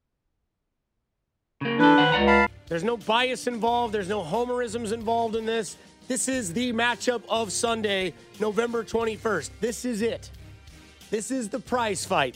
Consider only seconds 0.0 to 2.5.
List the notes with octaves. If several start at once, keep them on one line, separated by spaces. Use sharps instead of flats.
C#3 A#3
E3 D4 A4 B4
D#3 C5 F#5
C#2 D5 F#5 A#5
F5 A5 B5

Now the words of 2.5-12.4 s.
There's no bias involved. There's no homerisms involved in this. This is the matchup of Sunday, November 21st. This is it. This is the prize fight.